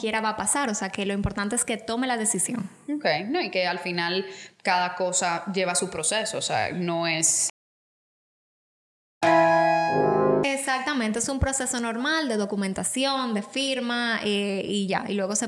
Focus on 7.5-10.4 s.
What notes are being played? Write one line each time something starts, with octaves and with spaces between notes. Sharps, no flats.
E3 E4 F4 G#5 B5
G#1 C3